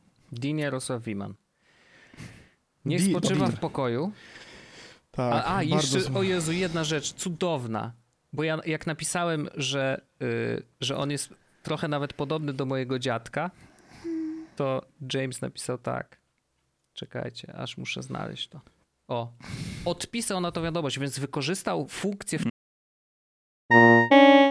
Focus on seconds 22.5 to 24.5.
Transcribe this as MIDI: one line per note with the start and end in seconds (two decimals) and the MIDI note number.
23.71 24.02 46
23.71 24.03 82
24.11 24.47 61
24.11 24.41 62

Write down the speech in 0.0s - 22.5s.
Dean Jarosław Wiman. Niech Di- spoczywa w pokoju. Tak, A, a jeszcze, o Jezu, jedna rzecz cudowna. Bo ja jak napisałem, że, y, że on jest trochę nawet podobny do mojego dziadka, to James napisał tak. Czekajcie, aż muszę znaleźć to. O, odpisał na to wiadomość, więc wykorzystał funkcję w Mm.